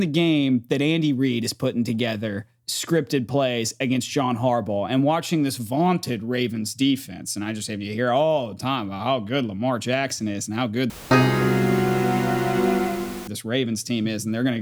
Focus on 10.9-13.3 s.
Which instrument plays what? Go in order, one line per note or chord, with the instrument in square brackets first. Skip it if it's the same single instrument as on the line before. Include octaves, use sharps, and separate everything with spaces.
[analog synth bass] C3 [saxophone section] F#3 F4 [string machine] G3 B3 F#4 [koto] D#4 G#4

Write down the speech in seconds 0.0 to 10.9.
the game that Andy Reid is putting together, scripted plays against John Harbaugh, and watching this vaunted Ravens defense. And I just have you hear all the time about how good Lamar Jackson is and how good